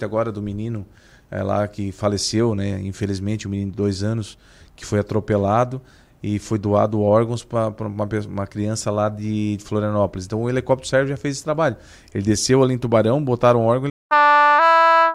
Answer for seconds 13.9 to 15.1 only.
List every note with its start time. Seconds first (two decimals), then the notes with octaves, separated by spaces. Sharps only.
14.12 D4
14.59 E4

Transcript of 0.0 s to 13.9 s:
agora do menino é, lá que faleceu, né? Infelizmente, um menino de dois anos que foi atropelado e foi doado órgãos para uma, uma, criança lá de Florianópolis. Então o helicóptero sérvio já fez esse trabalho. Ele desceu ali em Tubarão, botaram órgão e